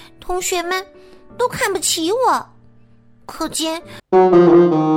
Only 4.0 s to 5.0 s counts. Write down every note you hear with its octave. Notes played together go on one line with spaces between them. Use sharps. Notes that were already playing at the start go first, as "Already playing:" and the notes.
F#3
F3
D#3
F3
D#3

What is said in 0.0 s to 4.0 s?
同学们都看不起我，可见